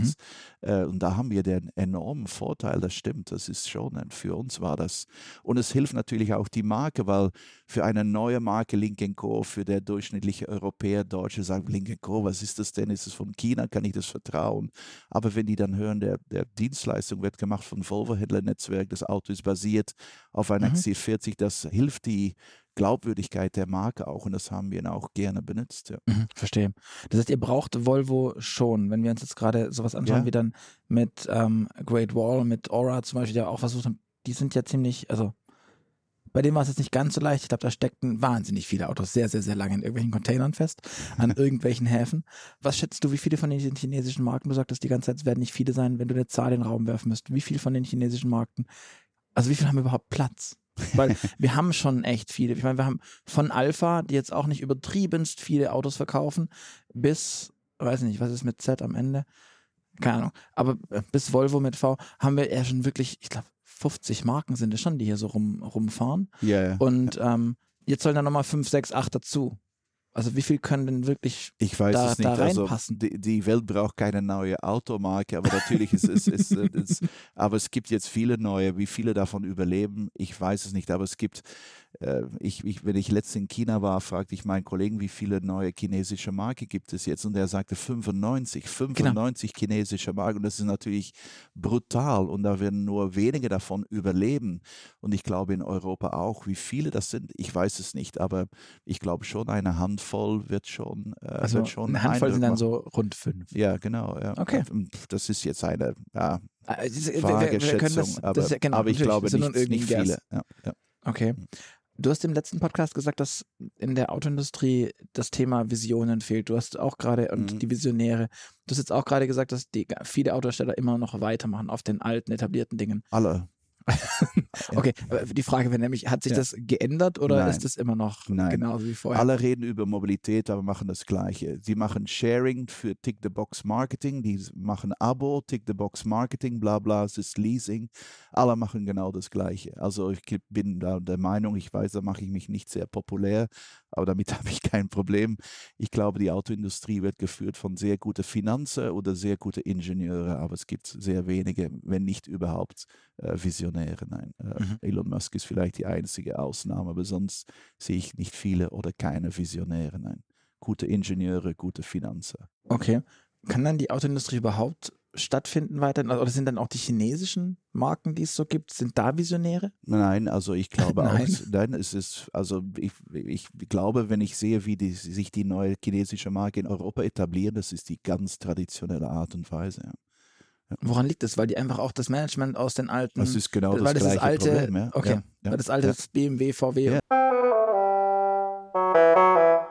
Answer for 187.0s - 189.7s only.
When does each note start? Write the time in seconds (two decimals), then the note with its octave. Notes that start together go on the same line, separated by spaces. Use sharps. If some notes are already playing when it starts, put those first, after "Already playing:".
187.11 C4
187.31 B3
187.42 B3
187.52 A3
187.67 A3
187.73 G3
188.75 F#3
188.95 E3
189.16 F#3
189.36 E3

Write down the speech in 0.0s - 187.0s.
Mhm. Äh, und da haben wir den enormen Vorteil, das stimmt. Das ist schon, für uns war das. Und es hilft natürlich auch die Marke, weil für eine neue Marke Link Co. für der durchschnittliche Europäer, Deutsche sagen, Co., was ist das denn? Ist es von China? Kann ich das vertrauen? Aber wenn die dann hören, der, der Dienstleistung wird gemacht von Volvo-Händlernetzwerk, das Auto ist basiert auf einer mhm. XC40, das hilft die Glaubwürdigkeit der Marke auch und das haben wir auch gerne benutzt. Ja. Mhm, verstehe. Das heißt, ihr braucht Volvo schon, wenn wir uns jetzt gerade sowas anschauen, ja. wie dann mit ähm, Great Wall, mit Aura zum Beispiel, ja auch versucht haben, die sind ja ziemlich, also bei dem war es jetzt nicht ganz so leicht. Ich glaube, da steckten wahnsinnig viele Autos sehr, sehr, sehr lange in irgendwelchen Containern fest, an irgendwelchen Häfen. Was schätzt du, wie viele von den chinesischen Marken, du sagtest die ganze Zeit, es werden nicht viele sein, wenn du eine Zahl in den Raum werfen müsst, wie viele von den chinesischen Marken, also wie viele haben überhaupt Platz? Weil wir haben schon echt viele. Ich meine, wir haben von Alpha, die jetzt auch nicht übertriebenst viele Autos verkaufen, bis, weiß nicht, was ist mit Z am Ende? Keine Ahnung. Aber bis Volvo mit V haben wir ja schon wirklich, ich glaube, 50 Marken sind es schon, die hier so rum, rumfahren. Ja, ja. Und ähm, jetzt sollen da nochmal 5, 6, 8 dazu. Also wie viel können denn wirklich ich weiß da, es nicht. da Also, reinpassen? die, die Welt braucht keine neue Automarke, aber natürlich ist es, ist, ist, ist, aber es gibt jetzt viele neue. Wie viele davon überleben, ich weiß es nicht, aber es gibt, äh, ich, ich, wenn ich letztens in China war, fragte ich meinen Kollegen, wie viele neue chinesische Marke gibt es jetzt und er sagte 95, 95 Genau. chinesische Marken und das ist natürlich brutal und da werden nur wenige davon überleben und ich glaube in Europa auch. Wie viele das sind, ich weiß es nicht, aber ich glaube schon eine Handvoll wird schon, äh, Also wird schon eine Handvoll sind dann so rund fünf. Ja, genau. Ja. Okay. Das ist jetzt eine ja, Äh, diese- wir- wir- das- aber, das ja- genau, aber ich glaube nicht, nicht viele. Ja, ja. Okay. Du hast im letzten Podcast gesagt, dass in der Autoindustrie das Thema Visionen fehlt. Du hast auch gerade, und Mhm. die Visionäre, du hast jetzt auch gerade gesagt, dass die viele Autohersteller immer noch weitermachen auf den alten, etablierten Dingen. Alle. Okay, die Frage wäre nämlich, hat sich Ja. das geändert oder Nein. ist das immer noch Nein. genauso wie vorher? Alle reden über Mobilität, aber machen das Gleiche. Sie machen Sharing für Tick-the-Box-Marketing, die machen Abo, Tick-the-Box-Marketing, bla bla, es ist Leasing. Alle machen genau das Gleiche. Also ich bin da der Meinung, ich weiß, da mache ich mich nicht sehr populär, aber damit habe ich kein Problem. Ich glaube, die Autoindustrie wird geführt von sehr guten Finanzen oder sehr guten Ingenieure, aber es gibt sehr wenige, wenn nicht überhaupt, äh, Visionäre. Nein, äh, Mhm. Elon Musk ist vielleicht die einzige Ausnahme, aber sonst sehe ich nicht viele oder keine Visionäre. Nein, gute Ingenieure, gute Finanzen. Okay. Kann dann die Autoindustrie überhaupt stattfinden weiterhin? Oder sind dann auch die chinesischen Marken, die es so gibt, sind da Visionäre? Nein, also ich glaube Nein. auch, nein, es ist, also ich, ich glaube, wenn ich sehe, wie die, sich die neue chinesische Marke in Europa etablieren, das ist die ganz traditionelle Art und Weise. Woran liegt das? Weil die einfach auch das Management aus den alten Das ist genau weil das das gleiche das alte, Problem. Ja. okay, Ja, ja, weil das alte ja. BMW, VW Ja.